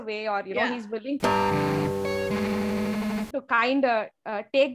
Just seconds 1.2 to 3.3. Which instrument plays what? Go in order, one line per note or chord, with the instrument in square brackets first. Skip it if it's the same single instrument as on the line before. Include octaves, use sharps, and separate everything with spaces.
[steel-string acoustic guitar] G2 [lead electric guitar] B3 A#5
[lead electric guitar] F2 D3
C#5
G#3 A3